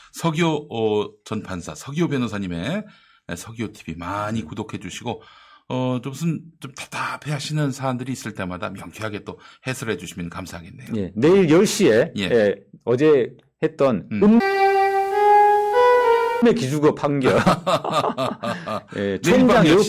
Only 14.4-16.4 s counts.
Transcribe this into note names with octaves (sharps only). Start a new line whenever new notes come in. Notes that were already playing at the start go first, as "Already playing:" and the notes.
Already playing: G4
G#4
B4
A#4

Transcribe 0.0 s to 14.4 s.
서기호 어, 전 판사, 서기호 변호사님의 서기호 TV 많이 구독해 주시고, 어, 좀 무슨 좀 답답해 하시는 사안들이 있을 때마다 명쾌하게 또 해설해 주시면 감사하겠네요. 예, 내일 10시에 예. 어제 했던 음. 음.